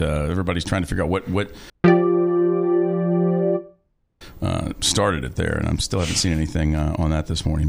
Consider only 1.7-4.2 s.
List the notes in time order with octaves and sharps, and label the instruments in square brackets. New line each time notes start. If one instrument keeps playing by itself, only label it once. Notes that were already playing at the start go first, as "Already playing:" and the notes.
[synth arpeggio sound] F3 G4 D5